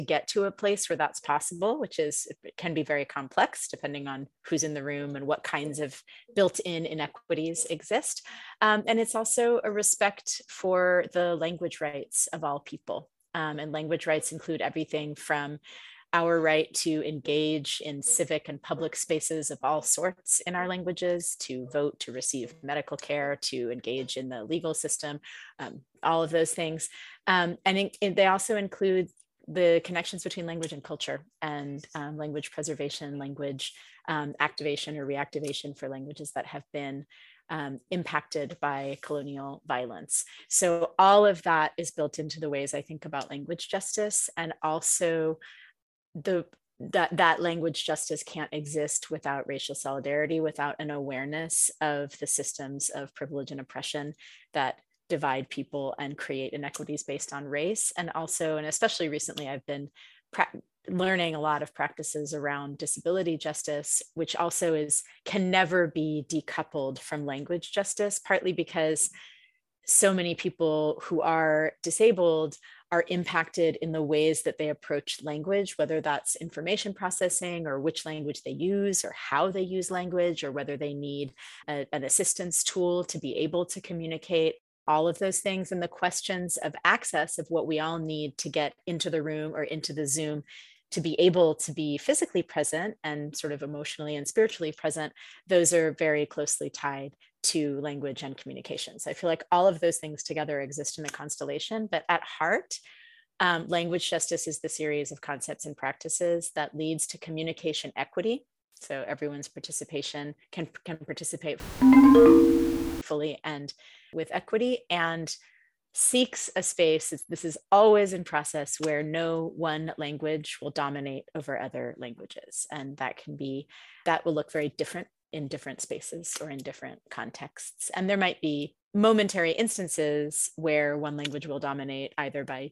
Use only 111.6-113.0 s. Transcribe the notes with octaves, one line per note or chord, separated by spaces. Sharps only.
C4
C#4
D4
A#4
E4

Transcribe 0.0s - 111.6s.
get to a place where that's possible, which is can be very complex depending on who's in the room and what kinds of built-in inequities exist. Um, and it's also a respect for the language rights of all people. Um, and language rights include everything from our right to engage in civic and public spaces of all sorts in our languages, to vote, to receive medical care, to engage in the legal system, um, all of those things. Um, and in- in- they also include the connections between language and culture and um, language preservation, language um, activation or reactivation for languages that have been um, impacted by colonial violence. So all of that is built into the ways I think about language justice and also the that that language justice can't exist without racial solidarity without an awareness of the systems of privilege and oppression that divide people and create inequities based on race. And also and especially recently i've been pra- learning a lot of practices around disability justice which also is can never be decoupled from language justice partly because so many people who are disabled are impacted in the ways that they approach language, whether that's information processing or which language they use or how they use language or whether they need a- an assistance tool to be able to communicate. All of those things and the questions of access of what we all need to get into the room or into the Zoom to be able to be physically present and sort of emotionally and spiritually present, those are very closely tied to language and communication. So I feel like all of those things together exist in a constellation, but at heart, um, language justice is the series of concepts and practices that leads to communication equity. So everyone's participation can, can participate